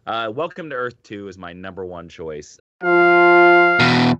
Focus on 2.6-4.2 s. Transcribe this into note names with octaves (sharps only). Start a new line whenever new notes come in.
F3 F4 F5
E2 B2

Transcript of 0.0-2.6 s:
Uh, Welcome to Earth 2 is my number one choice.